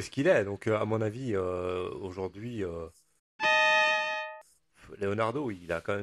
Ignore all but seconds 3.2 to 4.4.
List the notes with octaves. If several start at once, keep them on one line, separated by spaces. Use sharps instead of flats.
D#5 A5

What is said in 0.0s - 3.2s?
ce qu'il est. Donc, euh, à mon avis, aujourd'hui,